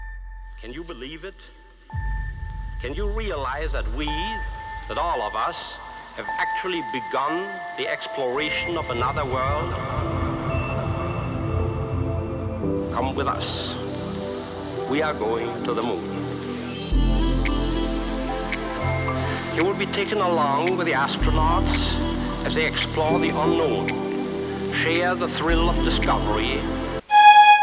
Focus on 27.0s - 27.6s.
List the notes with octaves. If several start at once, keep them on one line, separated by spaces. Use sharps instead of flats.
G#5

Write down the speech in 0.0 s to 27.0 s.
Can you believe it? Can you realize that we, that all of us, have actually begun the exploration of another world? Come with us. We are going to the moon. You will be taken along with the astronauts as they explore the unknown, share the thrill of discovery,